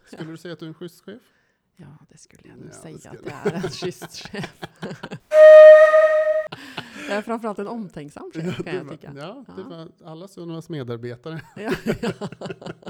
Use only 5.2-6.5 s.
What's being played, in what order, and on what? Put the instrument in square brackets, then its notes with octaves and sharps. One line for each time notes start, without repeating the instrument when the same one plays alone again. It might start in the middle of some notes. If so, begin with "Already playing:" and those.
[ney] D#5